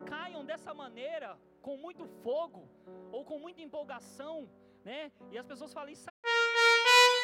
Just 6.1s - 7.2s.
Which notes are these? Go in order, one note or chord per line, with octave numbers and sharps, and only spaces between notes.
A#4
A#4
B4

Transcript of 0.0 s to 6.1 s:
caiam dessa maneira, com muito fogo ou com muita empolgação, né? E as pessoas falam, isso